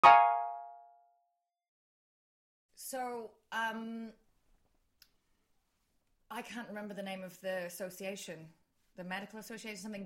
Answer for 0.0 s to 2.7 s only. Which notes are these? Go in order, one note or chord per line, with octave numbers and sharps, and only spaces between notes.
F5 G#5 A#5 C#6 D#6